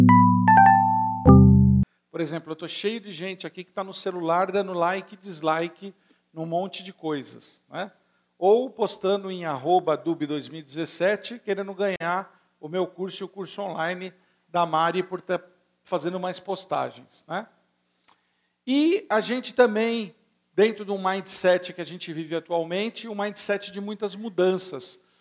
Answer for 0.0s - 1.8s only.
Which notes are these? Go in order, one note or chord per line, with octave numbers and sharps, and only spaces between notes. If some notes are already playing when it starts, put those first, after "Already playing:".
Already playing: A2 F#3 B3
B5
A5
G5
A5
E2 C3 G3